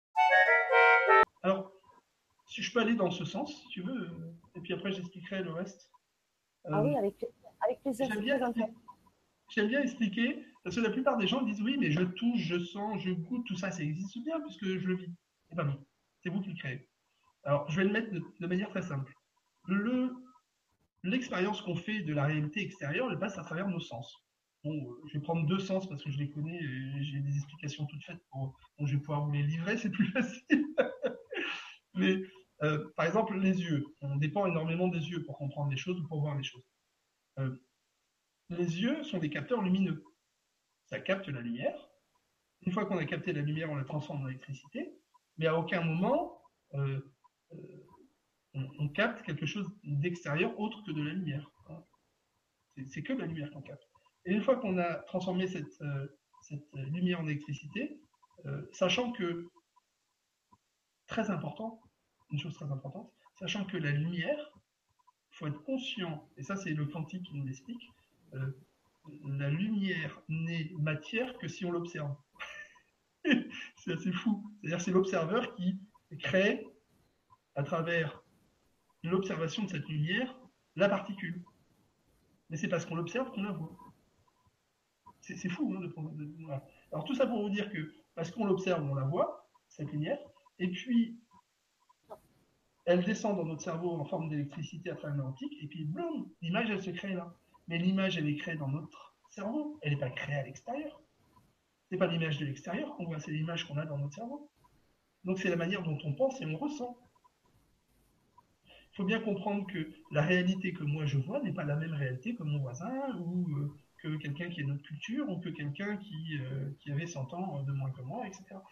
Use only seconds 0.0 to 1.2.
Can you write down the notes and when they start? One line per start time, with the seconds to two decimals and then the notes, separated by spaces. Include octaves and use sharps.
0.16 F#5 A5
0.30 C#5 D#5 F#5
0.45 A#4 E5
0.70 A#4 C5 E5 F#5
1.07 G4 A4 D#5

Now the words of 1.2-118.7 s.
Alors, si je peux aller dans ce sens, si tu veux, et puis après j'expliquerai le reste. ah oui, avec, avec plaisir. J'aime bien, expliquer, parce que la plupart des gens disent oui, mais je touche, je sens, je goûte, tout ça, ça existe bien puisque je le vis. Eh bien non, c'est vous qui le créez. Alors, je vais le mettre de, manière très simple. Le, l'expérience qu'on fait de la réalité extérieure, elle passe à travers nos sens. Bon, je vais prendre deux sens parce que je les connais et j'ai des explications toutes faites. Pour, je vais pouvoir vous les livrer, c'est plus facile. Mais euh, par exemple, les yeux. On dépend énormément des yeux pour comprendre les choses ou pour voir les choses. Euh, les yeux sont des capteurs lumineux. Ça capte la lumière. Une fois qu'on a capté la lumière, on la transforme en électricité. Mais à aucun moment, euh, on, capte quelque chose d'extérieur autre que de la lumière. C'est que de la lumière qu'on capte. Et une fois qu'on a transformé cette, lumière en électricité, sachant que, très important, une chose très importante, sachant que la lumière, il faut être conscient, et ça c'est le quantique qui nous l'explique, euh, la lumière n'est matière que si on l'observe. c'est assez fou. C'est-à-dire c'est l'observeur qui crée, à travers l'observation de cette lumière, la particule. Mais c'est parce qu'on l'observe qu'on la voit. C'est fou. Hein, de, Alors tout ça pour vous dire que parce qu'on l'observe, on la voit, cette lumière, et puis elle descend dans notre cerveau en forme d'électricité à travers l'antique, et puis boum, l'image elle se crée là. Mais l'image elle est créée dans notre cerveau, elle n'est pas créée à l'extérieur. C'est pas l'image de l'extérieur qu'on voit, c'est l'image qu'on a dans notre cerveau. Donc c'est la manière dont on pense et on ressent. Il faut bien comprendre que la réalité que moi je vois n'est pas la même réalité que mon voisin ou euh, que quelqu'un qui est de notre culture ou que quelqu'un qui, euh, qui avait 100 ans de moins que moi, etc.